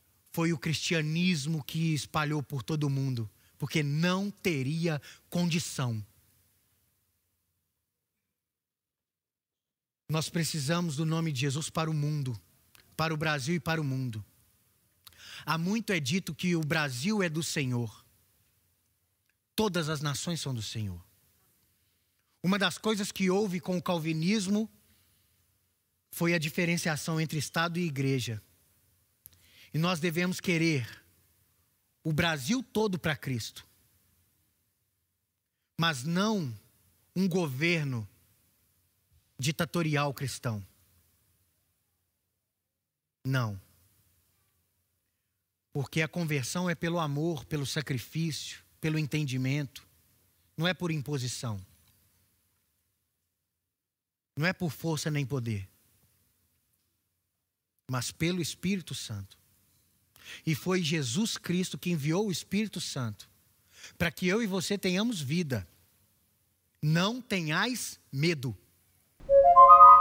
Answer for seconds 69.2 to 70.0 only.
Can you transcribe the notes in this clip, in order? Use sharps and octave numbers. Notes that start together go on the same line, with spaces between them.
C#5
F5
C6
D#6
B5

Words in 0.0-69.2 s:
foi o cristianismo que espalhou por todo o mundo, porque não teria condição. Nós precisamos do nome de Jesus para o mundo, para o Brasil e para o mundo. Há muito é dito que o Brasil é do Senhor. Todas as nações são do Senhor. Uma das coisas que houve com o calvinismo foi a diferenciação entre Estado e igreja. E nós devemos querer o Brasil todo para Cristo, mas não um governo ditatorial cristão. Não. Porque a conversão é pelo amor, pelo sacrifício, pelo entendimento, não é por imposição. Não é por força nem poder, mas pelo Espírito Santo. E foi Jesus Cristo que enviou o Espírito Santo para que eu e você tenhamos vida. Não tenhais medo.